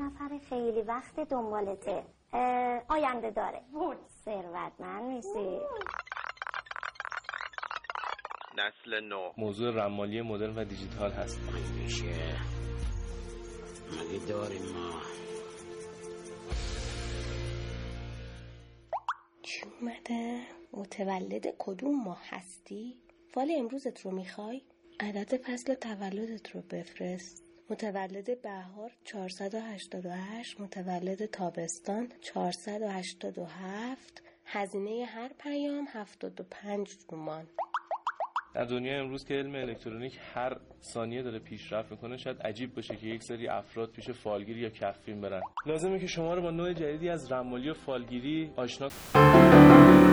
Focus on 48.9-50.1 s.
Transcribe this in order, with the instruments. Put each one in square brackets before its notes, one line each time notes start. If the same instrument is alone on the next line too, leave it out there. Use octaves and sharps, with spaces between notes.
[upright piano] D2 A4 C5
F#3 C4 E4
D2 B3 D4
D2 C4 E4
F#3